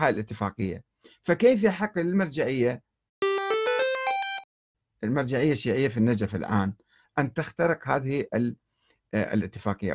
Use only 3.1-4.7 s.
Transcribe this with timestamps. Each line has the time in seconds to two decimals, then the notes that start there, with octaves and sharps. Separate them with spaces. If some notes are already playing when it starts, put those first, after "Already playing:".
3.22 G4
3.50 A4
3.67 B4
3.79 C5
4.07 G5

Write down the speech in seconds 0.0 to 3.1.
هاي الاتفاقية. فكيف يحق للمرجعية